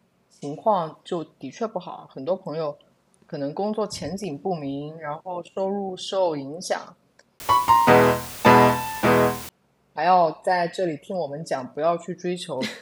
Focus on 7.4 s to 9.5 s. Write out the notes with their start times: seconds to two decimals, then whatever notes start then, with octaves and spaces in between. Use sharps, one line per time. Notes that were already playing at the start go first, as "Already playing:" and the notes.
7.49 B5 C#6
7.68 A#5 C6
7.87 E2 B2 G#3 B3
8.45 E2 B2 G#3 B3 A5 B5
9.03 E2 B2 G#3 B3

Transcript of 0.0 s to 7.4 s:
情况就的确不好，很多朋友可能工作前景不明，然后收入受影响，